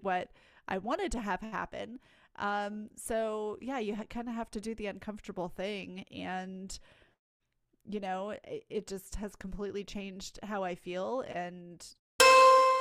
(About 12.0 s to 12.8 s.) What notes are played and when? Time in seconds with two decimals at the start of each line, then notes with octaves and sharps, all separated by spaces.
12.20 C5